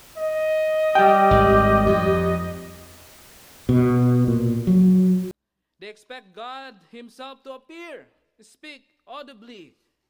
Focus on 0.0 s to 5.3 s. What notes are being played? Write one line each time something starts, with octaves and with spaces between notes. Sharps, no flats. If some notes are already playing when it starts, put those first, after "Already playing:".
D#5
G3 G4 G5
G#1
F2
B2
A#2
F#3